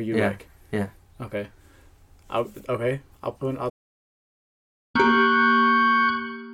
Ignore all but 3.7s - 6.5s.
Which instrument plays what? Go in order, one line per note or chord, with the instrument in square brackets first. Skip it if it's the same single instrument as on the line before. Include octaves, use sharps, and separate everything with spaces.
[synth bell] A#3 G4 [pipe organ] C#6 F#6 G6